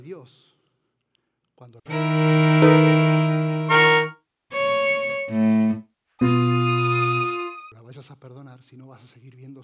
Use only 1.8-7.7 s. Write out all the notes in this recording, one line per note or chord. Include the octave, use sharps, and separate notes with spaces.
D#3 E4 A#4
D#4 A4 B4
A#4 C#6
C#5
A2
B2 B3 F4 D#6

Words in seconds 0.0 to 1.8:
Dios cuando